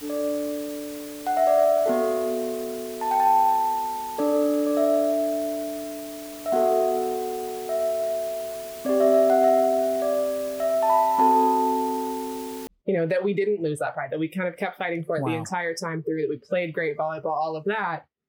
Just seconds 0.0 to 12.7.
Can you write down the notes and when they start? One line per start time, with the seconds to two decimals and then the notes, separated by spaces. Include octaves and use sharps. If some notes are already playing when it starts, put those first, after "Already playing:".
Already playing: D4 A4
0.10 D5
1.27 F#5
1.37 E5
1.47 D5
1.58 E5
1.86 B3 F#4 A4
3.01 A5
3.11 G5
3.20 A5
4.18 D4 A4 D5
4.67 D5
4.77 E5
6.46 E5
6.52 B3 F#4 A4 F#5
7.69 E5
8.85 C4 G4 D5
9.00 E5
9.14 E5
9.30 F#5
9.44 E5
10.02 D5
10.60 E5
10.83 A5
10.90 B5
11.18 C4 F#4 A4 A5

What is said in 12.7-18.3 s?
you know, that we didn't lose that pride, that we kind of kept fighting for it wow. the entire time through, that we played great volleyball, all of that.